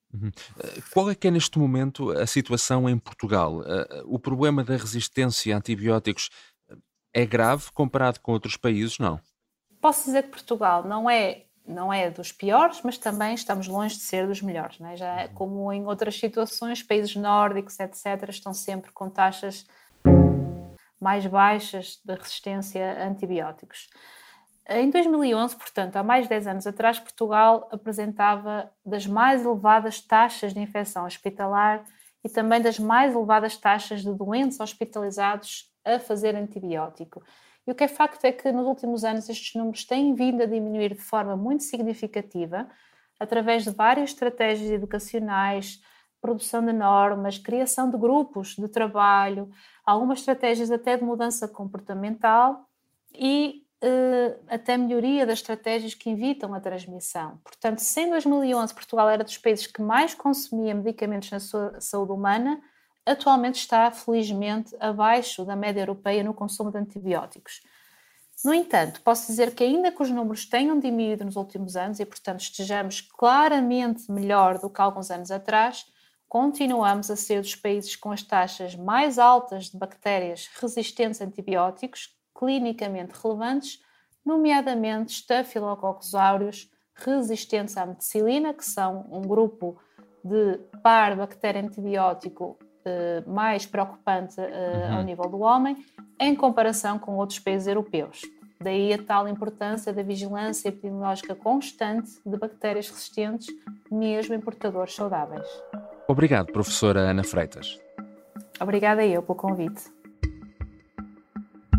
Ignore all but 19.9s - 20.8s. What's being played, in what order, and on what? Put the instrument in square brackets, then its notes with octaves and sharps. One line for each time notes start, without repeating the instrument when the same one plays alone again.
[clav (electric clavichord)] F2 C#3 F3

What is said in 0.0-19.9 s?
Uhum. Qual é que é neste momento a situação em Portugal? O problema da resistência a antibióticos é grave comparado com outros países? Não. Posso dizer que Portugal não é não é dos piores, mas também estamos longe de ser dos melhores. É? Já é como em outras situações, países nórdicos, etc., estão sempre com taxas